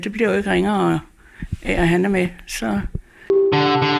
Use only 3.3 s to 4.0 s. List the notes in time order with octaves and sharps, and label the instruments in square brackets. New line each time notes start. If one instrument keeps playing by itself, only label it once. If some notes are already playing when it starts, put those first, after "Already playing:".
Already playing: [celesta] E4 G4
[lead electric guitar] D3
[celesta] F#5
[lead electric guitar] D3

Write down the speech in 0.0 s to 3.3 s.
Det bliver jo ikke ringere af, at han er med. Så